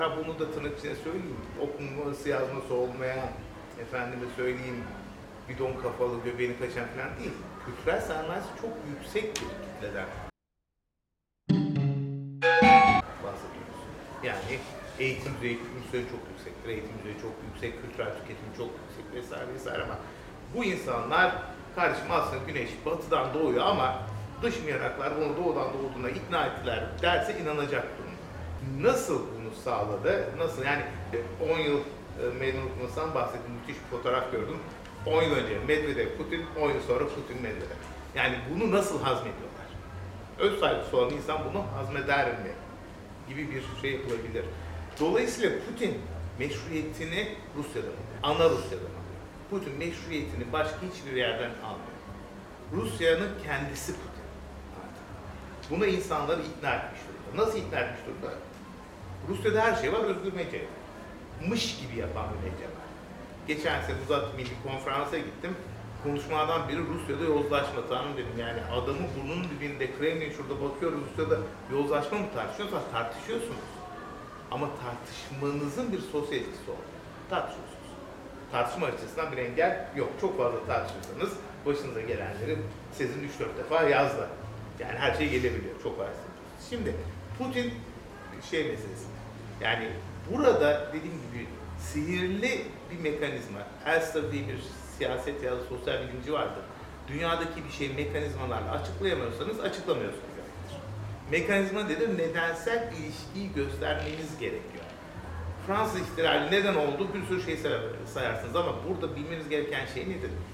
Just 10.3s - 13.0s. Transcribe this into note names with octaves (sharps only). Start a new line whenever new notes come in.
D3 G3 D4
C#3
B4 G#5
D#2 A3 G5 C#6
C2 F#2 A2 F#5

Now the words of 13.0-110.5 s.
bahsediyoruz. Yani eğitim düzeyi Rusya'nın çok yüksektir, eğitim düzeyi çok yüksek, kültürel tüketim çok yüksek vesaire vesaire ama bu insanlar kardeşim aslında güneş batıdan doğuyor ama dış mihraklar bunu doğudan doğduğuna ikna ettiler derse inanacak durum. Nasıl bunu sağladı. Nasıl yani 10 yıl e, meydan okumasından bahsettim. Müthiş bir fotoğraf gördüm. 10 yıl önce Medvedev, Putin, 10 yıl sonra Putin, Medvedev. Yani bunu nasıl hazmediyorlar? Öz saygısı olan insan bunu hazmeder mi? Gibi bir şey yapılabilir. Dolayısıyla Putin meşruiyetini Rusya'dan alıyor. Ana Rusya'dan alıyor. Putin meşruiyetini başka hiçbir yerden almıyor. Rusya'nın kendisi Putin. artık. Buna insanları ikna etmiş durumda. Nasıl ikna etmiş durumda? Rusya'da her şey var, özgür medya. Mış gibi yapan bir medya var. Geçen sene uzat milli konferansa gittim. Konuşmadan biri Rusya'da yozlaşma tanrım dedim. Yani adamın burnunun dibinde, Kremlin şurada bakıyoruz Rusya'da yozlaşma mı tartışıyorsunuz? Tartışıyorsunuz. Ama tartışmanızın bir sosyal etkisi olmuyor. Tartışıyorsunuz. Tartışma açısından bir engel yok. Çok fazla tartışırsanız başınıza gelenleri sizin 3-4 defa yazdı. Yani her şey gelebiliyor. Çok fazla. Şimdi Putin şey meselesi. Yani burada dediğim gibi sihirli bir mekanizma. Elster diye bir siyaset ya da sosyal bilimci vardır. Dünyadaki bir şeyi mekanizmalarla açıklayamıyorsanız açıklamıyorsunuz. Mekanizma nedir? Nedensel ilişkiyi göstermeniz gerekiyor. Fransız ihtilali neden oldu? Bir sürü şey sayarsınız ama burada bilmeniz gereken şey nedir?